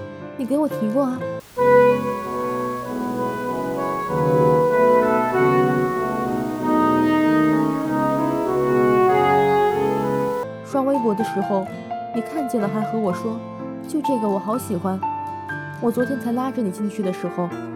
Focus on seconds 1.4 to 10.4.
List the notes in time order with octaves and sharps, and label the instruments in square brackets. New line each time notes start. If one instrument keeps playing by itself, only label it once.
[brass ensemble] F#2 C#3 G#3 B3 B4
C#5
B1 B2 F#3 A3
B1 A2 G#3 B3 B4
B4
F#1 F#2 E3 G#3 B4
C#5
D#2 C#3 F#3 B4
B1 B2 A3 B4
A4
D#2 C#3 F#3 B3 F#4
F#4
C#2 B2 A3
D#4
E2 B2 F#3 A3 D#4
D#2 D#3 A3
C#4
C#2 C#3 G#3 B3 D#4
E4
C#2 B2 G#3 B3 F#4
F#2 C#3 F#3 G#4
C#2 C#3 E3 G#3 B3 A4
B4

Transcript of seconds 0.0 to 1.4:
：“你给我提过啊，